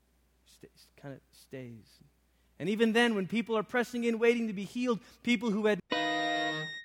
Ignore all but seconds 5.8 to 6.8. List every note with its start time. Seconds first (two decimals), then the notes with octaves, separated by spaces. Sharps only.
5.92 D#3 D#4 B4 F5 A#6